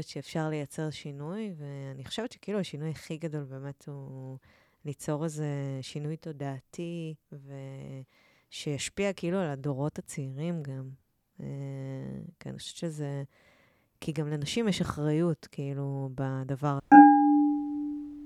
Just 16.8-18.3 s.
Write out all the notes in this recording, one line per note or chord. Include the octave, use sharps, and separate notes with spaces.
D4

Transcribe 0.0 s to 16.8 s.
שאפשר לייצר שינוי, ואני חושבת שכאילו השינוי הכי גדול באמת הוא ליצור איזה שינוי תודעתי, ושישפיע כאילו על הדורות הצעירים גם. אה, כי אני חושבת שזה... כי גם לנשים יש אחריות, כאילו, בדבר